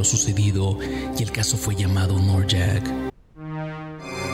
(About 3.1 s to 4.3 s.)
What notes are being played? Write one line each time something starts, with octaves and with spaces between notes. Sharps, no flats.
D#3
F#2 C3 D6 C7 D#7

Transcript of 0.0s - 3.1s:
sucedido y el caso fue llamado Norjack.